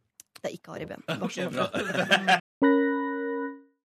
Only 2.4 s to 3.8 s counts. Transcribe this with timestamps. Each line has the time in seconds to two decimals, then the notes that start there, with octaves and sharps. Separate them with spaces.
2.62 C#4 A#4 B5 F#6 A#6